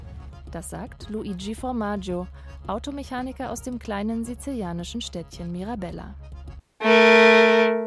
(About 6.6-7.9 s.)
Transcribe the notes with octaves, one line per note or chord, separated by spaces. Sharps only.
A3 A#4